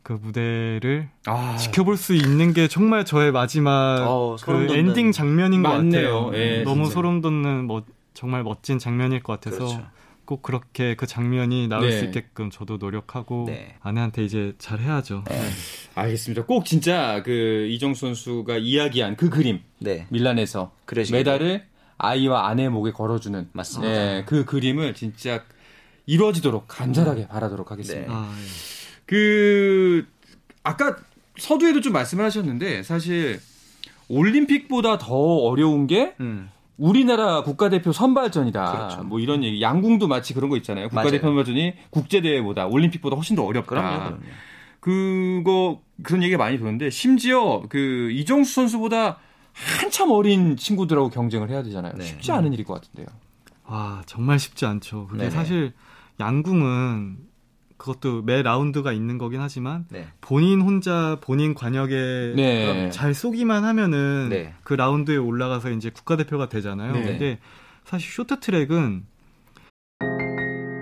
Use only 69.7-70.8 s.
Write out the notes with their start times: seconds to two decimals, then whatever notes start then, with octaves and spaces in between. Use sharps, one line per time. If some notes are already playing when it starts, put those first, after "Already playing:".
70.01 C3 F3 G#3 A#6
70.19 C7
70.38 A#6